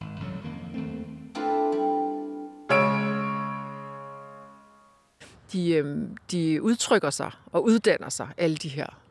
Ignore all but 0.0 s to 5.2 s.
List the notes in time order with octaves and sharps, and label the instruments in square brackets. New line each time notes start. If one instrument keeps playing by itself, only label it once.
[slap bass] G#1
C2 F#2 A2 F#3
F2 D#3 A#3
D#2 A3 C4
[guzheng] C4 D4 E4 F4 A4 B4
G3
[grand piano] C#3 G#3 C#5 E6 D7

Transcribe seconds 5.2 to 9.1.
de, øh, de udtrykker sig og uddanner sig, alle de her